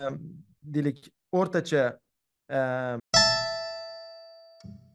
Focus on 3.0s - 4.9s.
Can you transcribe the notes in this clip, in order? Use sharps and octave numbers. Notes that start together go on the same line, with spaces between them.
E5 A5